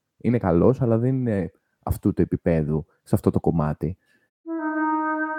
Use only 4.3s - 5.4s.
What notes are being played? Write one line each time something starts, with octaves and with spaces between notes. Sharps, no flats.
E4
D#4
D#4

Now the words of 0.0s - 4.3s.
Είναι καλός, αλλά δεν είναι αυτού του επίπεδου σε αυτό το κομμάτι.